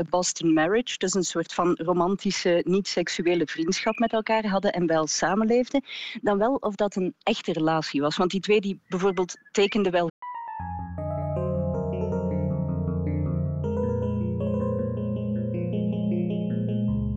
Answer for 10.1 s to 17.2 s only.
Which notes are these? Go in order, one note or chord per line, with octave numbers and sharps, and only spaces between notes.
B5
A#5
A5
F2 G#5
F2
D3 D#5
E5
D3 D#5
F#3 C5
F2
F2 A#4
F#3
A4
F2 A#4
D3
F2
F2
F2
D3
F2
F2
G#3 A#4
B4
A#2
A#4
G#3 B4
F3
G#3 C#5
C5
B4
A#2 C5
A#2
G#3
G#3
A#2
F3
G#3
G#3
F3
G#3
A#2
G#3
C#2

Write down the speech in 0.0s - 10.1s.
a Boston marriage, dus een soort van romantische, niet-seksuele vriendschap met elkaar hadden en wel samenleefden, dan wel of dat een echte relatie was. Want die twee die bijvoorbeeld tekenden wel